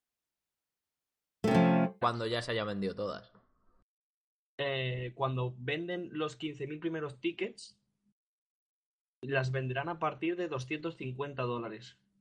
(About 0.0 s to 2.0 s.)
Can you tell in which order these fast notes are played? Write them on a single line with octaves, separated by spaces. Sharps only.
A3 C3 C#4 F3